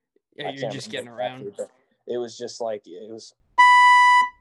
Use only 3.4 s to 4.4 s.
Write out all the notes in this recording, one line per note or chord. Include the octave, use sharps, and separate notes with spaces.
B5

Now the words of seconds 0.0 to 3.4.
Yeah, I you're just getting exactly, around. but it was just like it was.